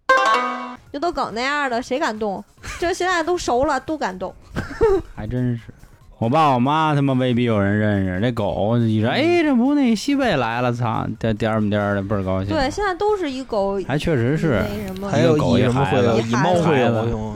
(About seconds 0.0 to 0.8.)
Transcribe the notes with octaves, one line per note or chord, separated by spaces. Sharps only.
C5
G4
A3
B3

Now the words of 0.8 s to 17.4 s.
牛头梗那样的，谁敢动？这现在都熟了，都敢动。还真是。我爸我妈他妈未必有人认识，这狗一说，哎，这不那西贝来了，操，这颠儿颠儿的，倍儿高兴。对，，现在都是一狗还确实是。那什么，还有以什么会有？一孩子以猫会有孩子行吗？